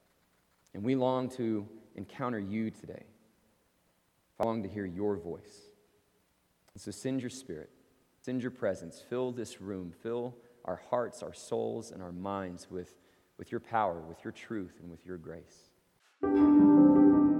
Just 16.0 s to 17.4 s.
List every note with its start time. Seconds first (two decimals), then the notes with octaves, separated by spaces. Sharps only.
16.22 D4 G4
16.41 D#4
16.59 G3
16.77 C4
16.95 G4
17.13 D#4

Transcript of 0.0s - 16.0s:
and we long to encounter you today. I long to hear your voice. And so send your spirit, send your presence, fill this room, fill our hearts, our souls, and our minds with, with your power, with your truth, and with your grace.